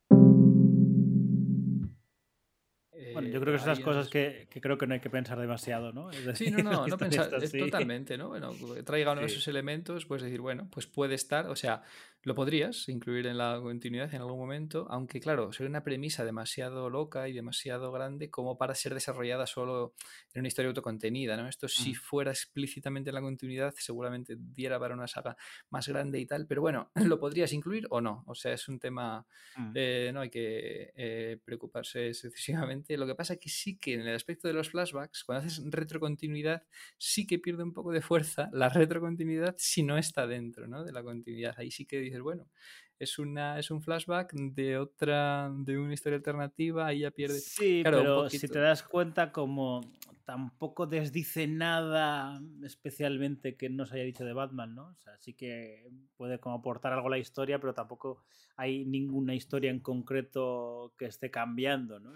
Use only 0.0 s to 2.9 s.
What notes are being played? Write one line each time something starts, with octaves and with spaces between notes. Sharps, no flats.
C3 F3 G3 G#3 C4